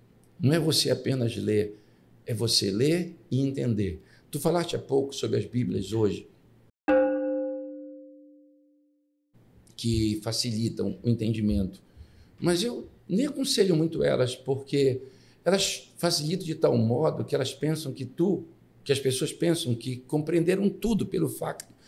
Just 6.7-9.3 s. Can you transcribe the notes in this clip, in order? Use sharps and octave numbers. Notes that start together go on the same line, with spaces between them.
D4 C5